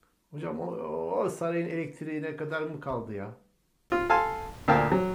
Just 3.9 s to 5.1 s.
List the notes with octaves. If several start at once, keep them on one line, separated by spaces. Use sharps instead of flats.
F4
A4 F5 G#5 A5 C6
D2 A#2 A#4 F5 G5 A5
F#3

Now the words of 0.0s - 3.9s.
Hocam o, o sarayın elektriğine kadar mı kaldı ya?